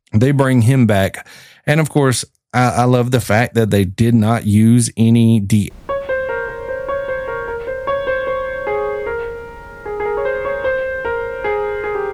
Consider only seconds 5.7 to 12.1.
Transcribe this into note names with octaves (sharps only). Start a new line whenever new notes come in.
C#5
C5
A#4
A#4
C5
C#5
C5
A#4
A#4
C5
C#5
C5
C5
G#4
A#4
G#4
G#4
A#4
C#5
C5
C#5
C5
A#4
G#4
G#4
G4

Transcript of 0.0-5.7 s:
They bring him back. And of course, I, I love the fact that they did not use any de